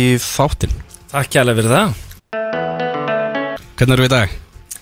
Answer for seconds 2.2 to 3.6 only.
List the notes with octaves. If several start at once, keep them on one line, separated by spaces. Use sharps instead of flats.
A3
E2 B3
B3
D3
A3
C#4